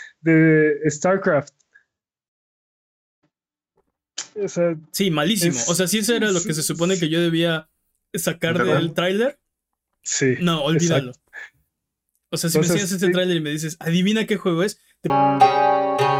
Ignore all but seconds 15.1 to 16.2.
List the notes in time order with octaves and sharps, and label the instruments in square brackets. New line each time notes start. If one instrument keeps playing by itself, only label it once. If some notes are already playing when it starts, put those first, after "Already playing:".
Already playing: [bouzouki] C#3 G3 C#4 [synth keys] G#5
[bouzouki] C#3 G3 C#4 [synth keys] G5
[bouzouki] C#3 G3 C#4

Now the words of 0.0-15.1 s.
de StarCraft. sí, malísimo. o sea, si eso era lo que se supone que yo debía sacar del tráiler. Sí. No, olvídalo. O sea, si me enseñas este tráiler y me dices, adivina qué juego es, te